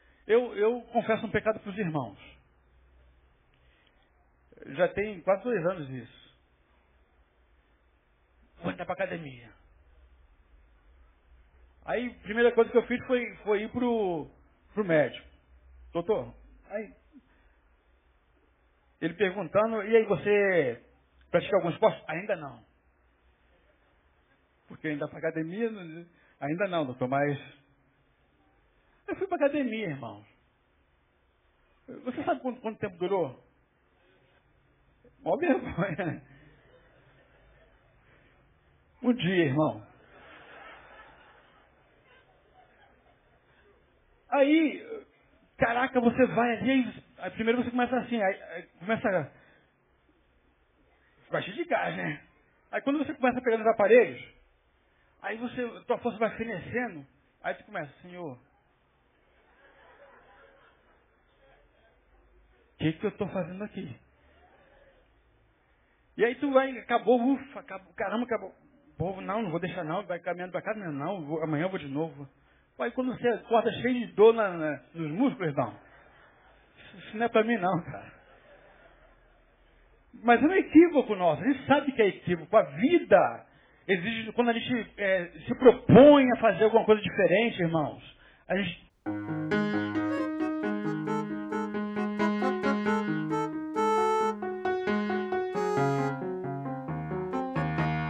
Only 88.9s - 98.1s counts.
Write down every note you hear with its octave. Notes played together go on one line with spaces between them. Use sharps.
G#2
D#3
G#3
G#2
D#4
C#5
D#4 C5
D#4 F#4
G#3 F#4
D#3 G#4
G#3 A4
D#4
G#3 A4
G#3
G#3 F#4
G#3 E4
C4 F#4
G#3 C#4
G#3 A4
D#3
D#4 A4
D#4
G#3 A4
F#4
G#3
F#4
F#4
G#3
F#4
F#4
F#3 G#4
C#3
C4
F#3
C#3
C4
D#2
F#3
C4 A4
D#2 C#5
D#2 D#5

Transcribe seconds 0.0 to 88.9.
Eu, eu confesso um pecado para os irmãos. Já tem quase dois anos isso. Vou entrar para academia. Aí, a primeira coisa que eu fiz foi, foi ir pro, pro médico. Doutor, aí, ele perguntando, e aí você pratica algum esporte? Ainda não. Porque ainda para academia, ainda não, doutor, mas eu fui para academia, irmão. Você sabe quanto, quanto tempo durou? Mó vergonha. Um dia, irmão. Aí, caraca, você vai ali, aí, primeiro você começa assim, aí, aí começa cheio de gás, né? Aí quando você começa a pegar aparelhos, aí você, tua força vai fenecendo, aí tu começa, Senhor, o que, que eu estou fazendo aqui? E aí tu vai, acabou, ufa, acabou, caramba, acabou. Povo, não, não vou deixar não, vai caminhando para casa, não, não vou, amanhã eu vou de novo. Aí quando você acorda cheio de dor na, na, nos músculos, irmão, isso não é para mim não, cara. Mas é um equívoco nosso. A gente sabe que é equívoco. A vida exige, quando a gente é, se propõe a fazer alguma coisa diferente, irmãos, a gente